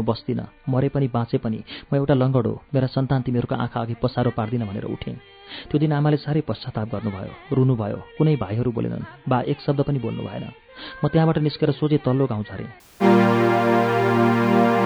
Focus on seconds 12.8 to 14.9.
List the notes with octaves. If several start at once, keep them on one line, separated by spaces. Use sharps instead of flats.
A#2 G3 A#3 F4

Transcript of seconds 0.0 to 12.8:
बस्दिनँ। मरे पनि बाँचे पनि। म एउटा लङ्गड हो मेरा सन्तान तिमीहरूका आँखा अघि पसारो पार्दिनँ भनेर उठेँ। त्यो दिन आमाले साह्रै पश्चाताप गर्नुभयो रुनुभयो। कुनै भाइहरू बोलेनन्। बा एक शब्द पनि बोल्नु भएन। म त्यहाँबाट निस्केर सोझे तल्लो गाउँ झरेँ।